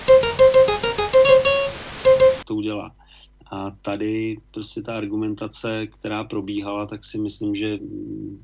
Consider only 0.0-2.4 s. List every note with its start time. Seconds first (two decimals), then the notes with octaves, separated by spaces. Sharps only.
0.08 C5
0.23 A#4
0.39 C5
0.54 C5
0.68 G#4
0.84 A#4
0.98 G#4
1.14 C5
1.25 C#5
1.29 C5
1.45 C#5
2.05 C5
2.20 C5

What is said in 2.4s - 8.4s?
to udělá. A tady prostě ta argumentace, která probíhala, tak si myslím, že